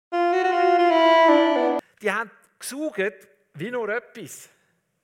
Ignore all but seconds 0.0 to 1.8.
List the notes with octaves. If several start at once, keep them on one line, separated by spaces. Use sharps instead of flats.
F4
F#4
F#4
F4
F4
E4
D4
B3